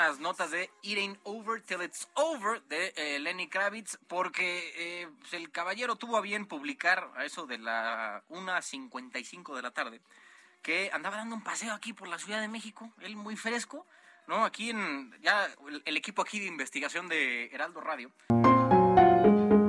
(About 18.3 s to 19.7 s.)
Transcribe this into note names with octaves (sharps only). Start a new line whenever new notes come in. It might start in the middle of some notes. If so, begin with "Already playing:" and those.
Already playing: A#2
C4 C6
F#3 G#5
F4 F#5
G#3
G#3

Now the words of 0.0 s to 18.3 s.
Unas notas de It Ain't Over Till It's Over de eh, Lenny Kravitz, porque eh, pues, el caballero tuvo a bien publicar a eso de la 1.55 de la tarde, que andaba dando un paseo aquí por la Ciudad de México, él muy fresco, ¿no? Aquí en, ya el, el equipo aquí de investigación de Heraldo Radio